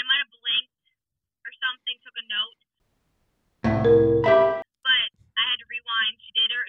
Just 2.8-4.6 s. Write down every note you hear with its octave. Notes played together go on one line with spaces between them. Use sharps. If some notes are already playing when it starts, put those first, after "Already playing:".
C2 A2
A#4
G4 E5 B5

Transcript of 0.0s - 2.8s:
I might have blinked or something, took a note,